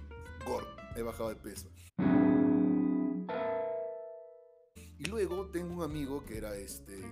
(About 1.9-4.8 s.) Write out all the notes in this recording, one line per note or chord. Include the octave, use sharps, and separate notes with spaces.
F#3 C4 D4 E4 F#4 G#4
A#4 B4 E5 A5